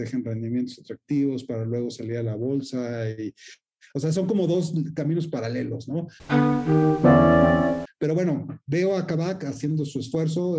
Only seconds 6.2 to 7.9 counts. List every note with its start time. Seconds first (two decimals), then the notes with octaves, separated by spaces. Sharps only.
6.30 D3 B3
6.67 D#3 G4
7.03 E2 D3 F3 B3 C#4 E4 D5
7.43 C4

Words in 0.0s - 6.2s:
dejen rendimientos atractivos para luego salir a la bolsa y o sea, son como dos caminos paralelos, ¿no?